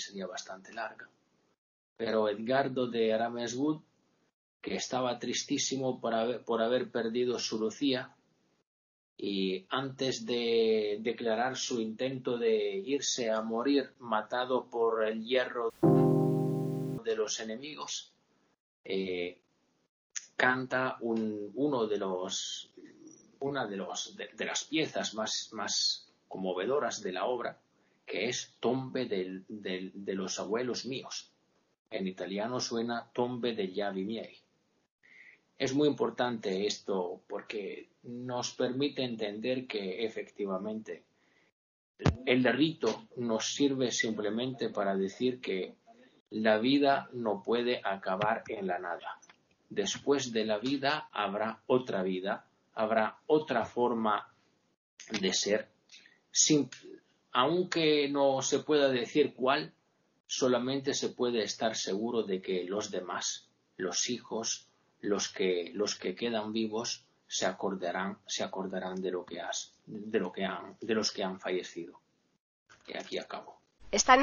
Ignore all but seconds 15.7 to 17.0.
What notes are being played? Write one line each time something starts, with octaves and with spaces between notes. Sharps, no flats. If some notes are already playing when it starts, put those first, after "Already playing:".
C3 D#3 G3 C4 F4